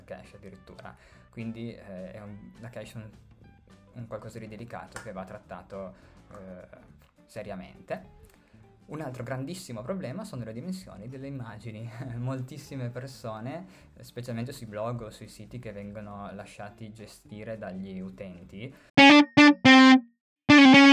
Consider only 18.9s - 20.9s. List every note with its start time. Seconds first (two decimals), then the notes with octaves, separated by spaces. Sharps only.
18.98 C#4
19.10 D4
19.38 D4
19.65 C4
20.50 D4
20.58 C#4
20.65 C4
20.74 C#4